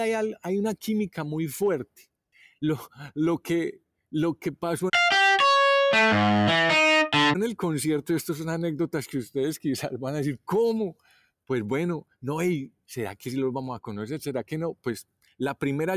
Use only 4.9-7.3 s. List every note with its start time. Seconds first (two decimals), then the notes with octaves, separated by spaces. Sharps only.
4.95 F5
5.12 G4
5.40 C#5
5.93 A3
6.12 G#2
6.47 E3
6.70 D#4
7.14 D3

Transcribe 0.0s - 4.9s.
hay, una química muy fuerte. Lo, que, lo que pasó